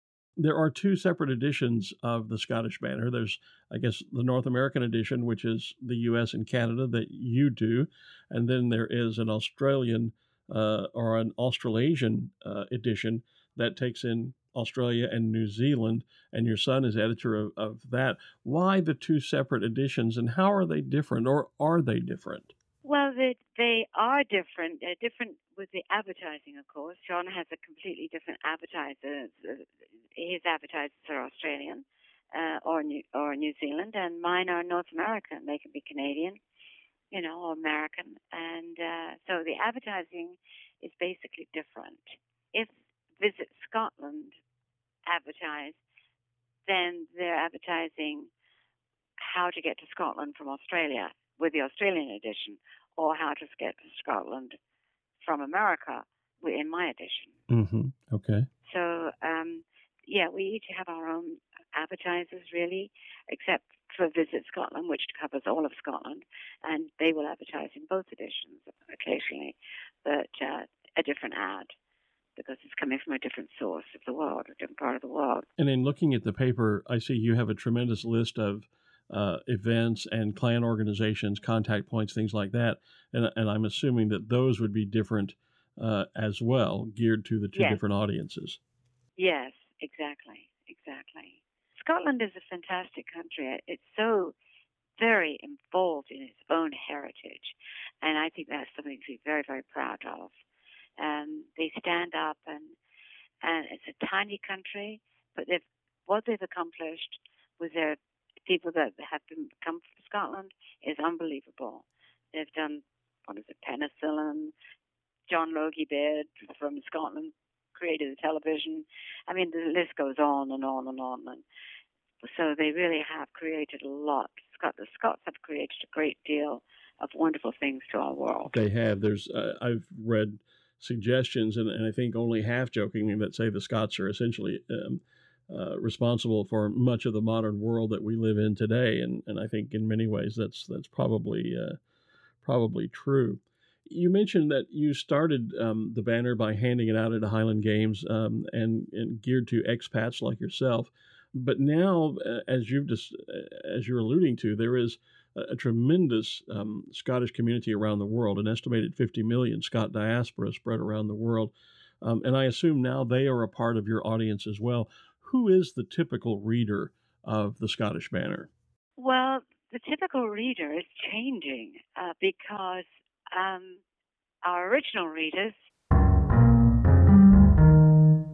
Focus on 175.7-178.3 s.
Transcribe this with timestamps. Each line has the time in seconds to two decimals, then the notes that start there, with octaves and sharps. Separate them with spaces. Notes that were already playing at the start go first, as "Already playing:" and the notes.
175.91 C#2 F#2
176.30 B1 A#2
176.85 F2 C#3
177.09 G3
177.30 G1 D2
177.58 D#3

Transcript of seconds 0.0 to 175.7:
There are two separate editions of the Scottish Banner. There's, I guess, the North American edition, which is the U.S. and Canada that you do, and then there is an Australian uh, or an Australasian uh, edition that takes in Australia and New Zealand, and your son is editor of, of that. Why the two separate editions, and how are they different, or are they different? Well, they, they are different. They're different with the advertising, of course. John has a completely different advertiser. His advertisers are Australian uh, or New, or New Zealand, and mine are North American. They can be Canadian, you know, or American. And uh, so the advertising is basically different. If Visit Scotland advertise, then they're advertising how to get to Scotland from Australia with the Australian edition, or how to get to Scotland from America in my edition. Mm-hmm. Okay. So um, yeah, we each have our own advertisers, really, except for Visit Scotland, which covers all of Scotland, and they will advertise in both editions occasionally, but uh, a different ad because it's coming from a different source of the world, a different part of the world. And in looking at the paper, I see you have a tremendous list of uh, events and clan organizations, contact points, things like that. And, and I'm assuming that those would be different uh, as well, geared to the two yes. different audiences. Yes, exactly, exactly. Scotland is a fantastic country. It's so very involved in its own heritage, and I think that's something to be very, very proud of. Um, they stand up, and and it's a tiny country, but they've what they've accomplished with their people that have been, come from Scotland is unbelievable. They've done what is it, penicillin. John Logie Baird from Scotland created the television. I mean, the list goes on and on and on. And so they really have created a lot. Scott, the Scots have created a great deal of wonderful things to our world. They have. There's uh, I've read suggestions, and, and I think only half jokingly that say the Scots are essentially um, uh, responsible for much of the modern world that we live in today, and, and I think in many ways that's that's probably uh, probably true. You mentioned that you started um, the banner by handing it out at Highland Games um, and, and geared to expats like yourself. But now, uh, as you've just uh, as you're alluding to, there is a, tremendous um, Scottish community around the world, an estimated 50 million Scot diaspora spread around the world. Um, and I assume now they are a part of your audience as well who is the typical reader of the Scottish Banner? Well, the typical reader is changing uh, because um, our original readers